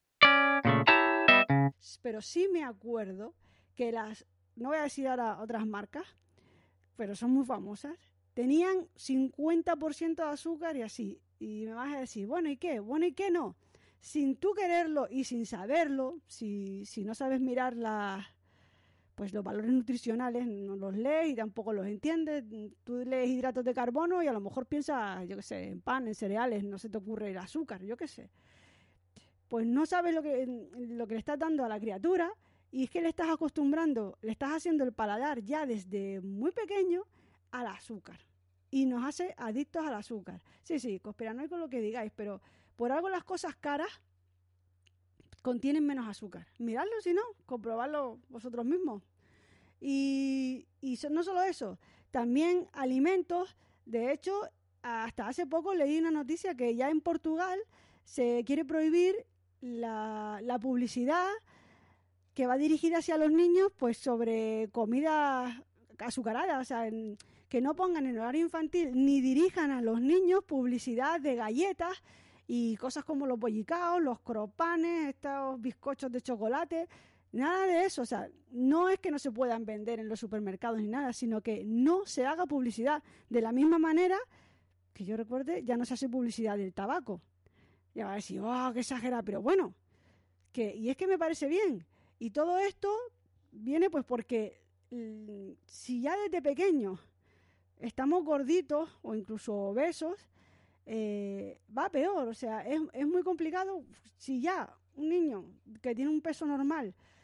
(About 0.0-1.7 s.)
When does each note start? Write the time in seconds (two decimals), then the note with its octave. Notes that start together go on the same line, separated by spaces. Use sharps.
0.23 C#4 D5
0.65 A#2 C#3 A3
0.87 E4 G4 C#5 E5 A5 A#5
1.28 G3 B3 D#5 E5
1.50 C#3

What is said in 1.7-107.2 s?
Pero sí me acuerdo que las, no voy a decir ahora otras marcas, pero son muy famosas, tenían 50% de azúcar y así. Y me vas a decir, bueno, ¿y qué? Bueno, ¿y qué no? Sin tú quererlo y sin saberlo, si, si no sabes mirar las pues los valores nutricionales no los lees y tampoco los entiendes. Tú lees hidratos de carbono y a lo mejor piensas, yo qué sé, en pan, en cereales, no se te ocurre el azúcar, yo qué sé. Pues no sabes lo que, lo que le estás dando a la criatura y es que le estás acostumbrando, le estás haciendo el paladar ya desde muy pequeño al azúcar. Y nos hace adictos al azúcar. Sí, sí, conspiranoico lo que digáis, pero por algo las cosas caras contienen menos azúcar. Miradlo si no, comprobadlo vosotros mismos. Y, y no solo eso, también alimentos. De hecho, hasta hace poco leí una noticia que ya en Portugal se quiere prohibir la, la publicidad que va dirigida hacia los niños, pues sobre comida azucarada, o sea, que no pongan en horario infantil ni dirijan a los niños publicidad de galletas y cosas como los bollicaos, los cropanes, estos bizcochos de chocolate, nada de eso, o sea, no es que no se puedan vender en los supermercados ni nada, sino que no se haga publicidad de la misma manera que yo recuerde, ya no se hace publicidad del tabaco. Ya va a decir, oh, qué exagera, pero bueno, que, y es que me parece bien. Y todo esto viene pues porque mm, si ya desde pequeños estamos gorditos o incluso obesos, eh, va peor. O sea, es, es muy complicado si ya un niño que tiene un peso normal